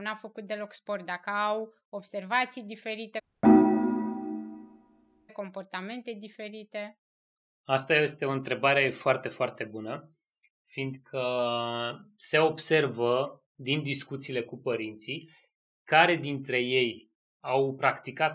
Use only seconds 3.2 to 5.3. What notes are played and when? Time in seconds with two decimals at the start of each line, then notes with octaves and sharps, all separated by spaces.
3.43 A3 B3 D#4 F#4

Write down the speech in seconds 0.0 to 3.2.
n-au făcut deloc sport, dacă au observații diferite,